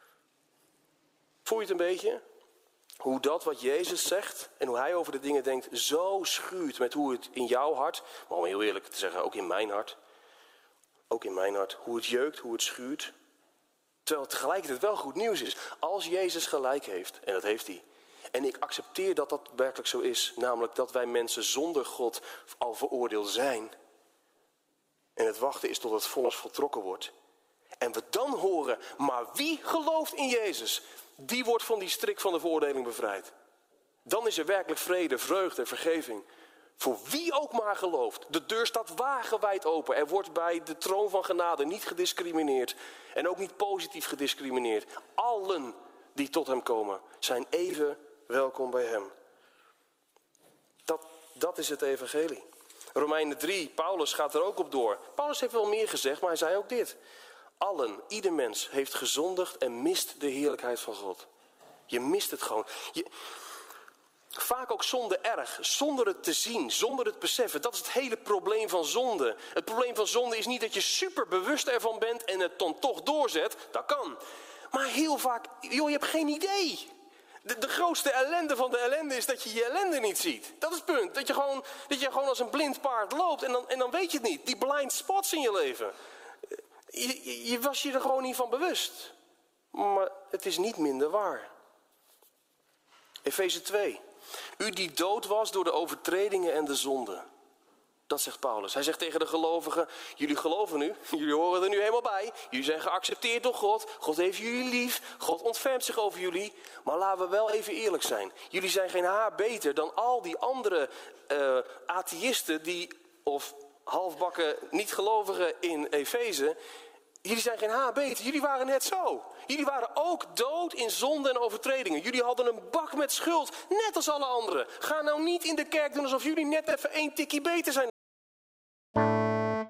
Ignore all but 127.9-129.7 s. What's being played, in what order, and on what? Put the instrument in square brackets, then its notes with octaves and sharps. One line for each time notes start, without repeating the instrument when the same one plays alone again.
[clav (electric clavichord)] A2 D4 [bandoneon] A3